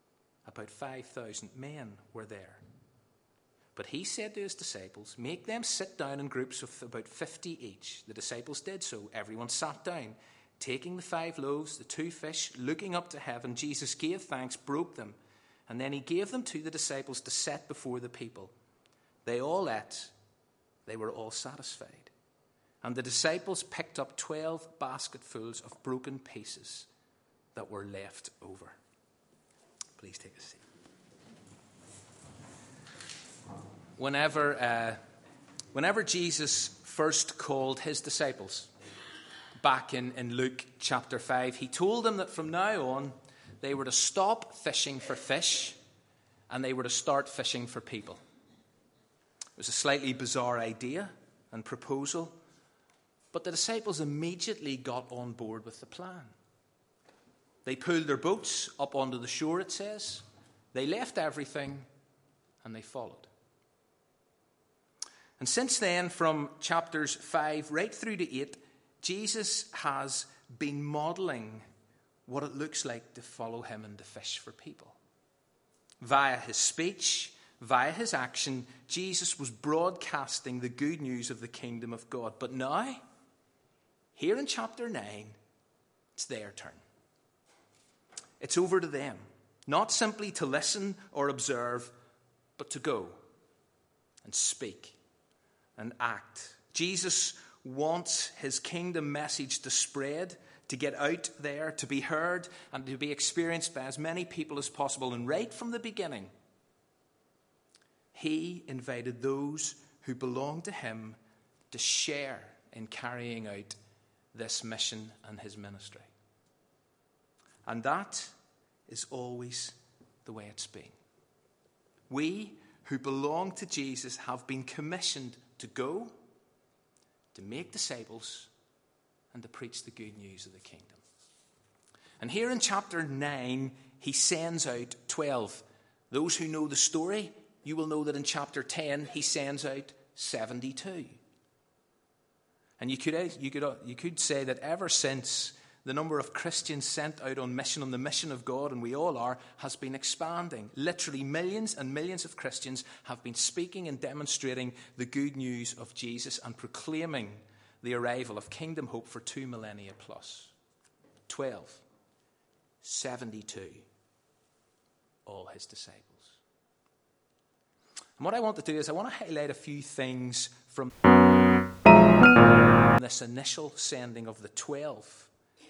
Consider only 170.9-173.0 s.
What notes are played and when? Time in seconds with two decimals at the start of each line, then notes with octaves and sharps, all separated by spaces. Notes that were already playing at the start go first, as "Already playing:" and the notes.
171.04 F#2 B3
171.85 B1 F3 G#3 E5 A#5 D#7
172.21 B3 F6 D#7
172.36 G#1 A#2